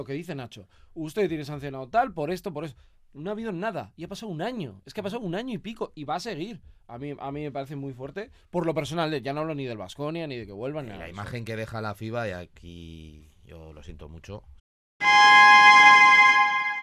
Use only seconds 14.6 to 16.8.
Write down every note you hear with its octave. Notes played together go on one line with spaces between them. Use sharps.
G#5 C6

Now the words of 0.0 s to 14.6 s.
lo que dice Nacho. Usted tiene sancionado tal, por esto, por eso. No ha habido nada. Y ha pasado un año. Es que ha pasado un año y pico. Y va a seguir. A mí, a mí me parece muy fuerte. Por lo personal, de- ya no hablo ni del Vasconia, ni de que vuelvan. ni la eso. imagen que deja la FIBA, y aquí yo lo siento mucho,